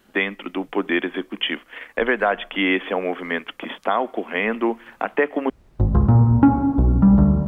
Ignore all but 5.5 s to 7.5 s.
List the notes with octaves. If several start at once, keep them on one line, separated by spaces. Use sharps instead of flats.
G#1
C#2
A#2
C#4
B1
G3
D2